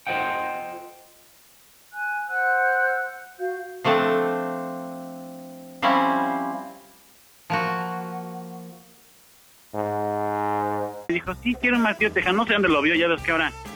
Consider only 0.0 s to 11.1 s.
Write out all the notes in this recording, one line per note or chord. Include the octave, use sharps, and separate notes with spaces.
F4 A4 C5 D#5 F#5 G5
G#5 F#6
C5 F#5 E6 F#6
F#4 F5 G6
F3 A3 C4 D4 A5
F3 G3 C4 C#4 E4 F4
F3 A#3 F#4
G#2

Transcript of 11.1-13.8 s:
dijo, sí, quiero un martillo tejano, no sé dónde lo vio, ya ves que ahora